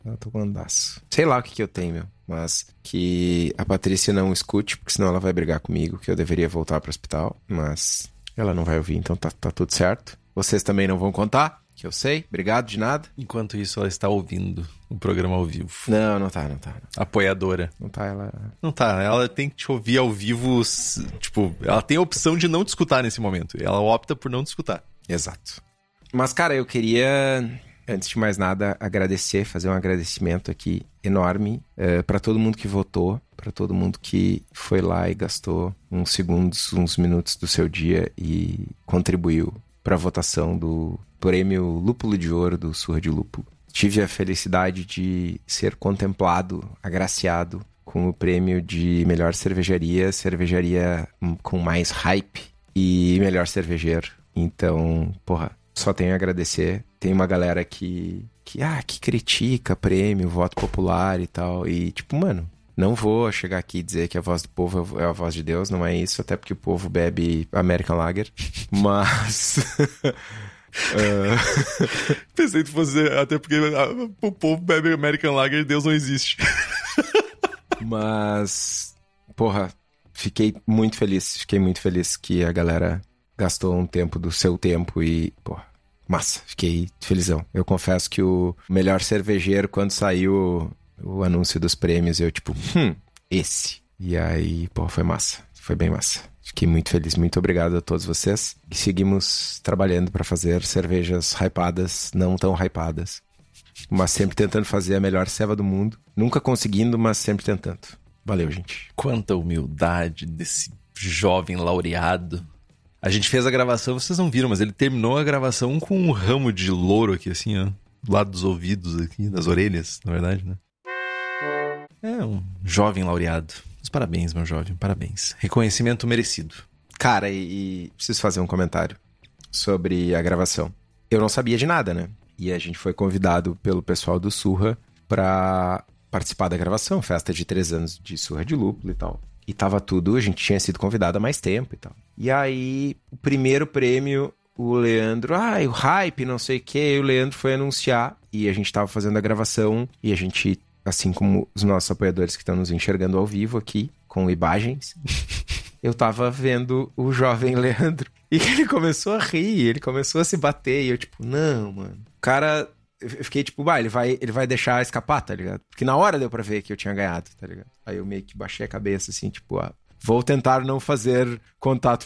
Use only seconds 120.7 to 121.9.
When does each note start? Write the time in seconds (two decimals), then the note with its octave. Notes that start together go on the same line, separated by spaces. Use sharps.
120.87 F#4 C5
121.41 D3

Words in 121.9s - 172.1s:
É um jovem laureado. Parabéns, meu jovem, parabéns. Reconhecimento merecido. Cara, e, e preciso fazer um comentário sobre a gravação. Eu não sabia de nada, né? E a gente foi convidado pelo pessoal do Surra pra participar da gravação, festa de três anos de Surra de Lúpulo e tal. E tava tudo, a gente tinha sido convidado há mais tempo e tal. E aí, o primeiro prêmio, o Leandro, ah, o hype, não sei o que, e o Leandro foi anunciar e a gente tava fazendo a gravação e a gente, assim como os nossos apoiadores que estão nos enxergando ao vivo aqui, com imagens, eu tava vendo o jovem Leandro. E ele começou a rir, ele começou a se bater. E eu, tipo, não, mano. O cara. Eu fiquei tipo, vai, ele vai, ele vai deixar escapar, tá ligado? Porque na hora deu pra ver que eu tinha ganhado, tá ligado? Aí eu meio que baixei a cabeça, assim, tipo, ah, vou tentar não fazer contato